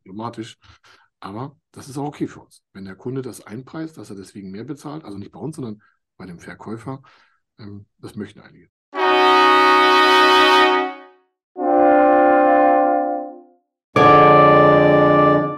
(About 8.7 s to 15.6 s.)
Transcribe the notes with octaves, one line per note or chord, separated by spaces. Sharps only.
C#4 D#4 F#4
C4 D4 F4
F2 D3 G#3 C#5 D5 D6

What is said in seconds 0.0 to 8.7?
automatisch. Aber das ist auch okay für uns. Wenn der Kunde das einpreist, dass er deswegen mehr bezahlt, also nicht bei uns, sondern bei dem Verkäufer, ähm, das möchten einige.